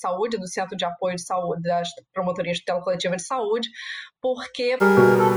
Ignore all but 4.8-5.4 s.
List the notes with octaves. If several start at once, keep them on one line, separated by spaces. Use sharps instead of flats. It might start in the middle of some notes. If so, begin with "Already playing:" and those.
Already playing: G3 G#4 A#4
B2
A4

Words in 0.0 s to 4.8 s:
Saúde, do Centro de Apoio de Saúde, das Promotorias de Tutela Coletiva de Saúde, porque